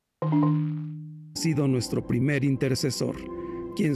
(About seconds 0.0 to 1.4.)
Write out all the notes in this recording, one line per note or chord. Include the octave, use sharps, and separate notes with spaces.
D#3
D4
D#3